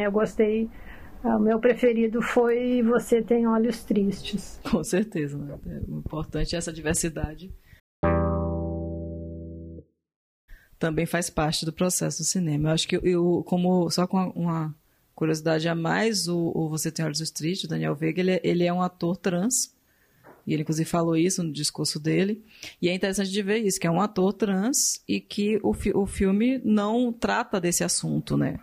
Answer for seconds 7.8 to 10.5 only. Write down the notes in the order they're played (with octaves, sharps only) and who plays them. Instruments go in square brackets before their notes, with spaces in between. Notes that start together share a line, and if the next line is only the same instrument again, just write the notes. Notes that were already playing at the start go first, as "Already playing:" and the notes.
[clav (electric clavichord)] E2 G3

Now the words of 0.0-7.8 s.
Eu gostei. Ah, o meu preferido foi Você Tem Olhos Tristes. Com certeza, né? É, o importante é essa diversidade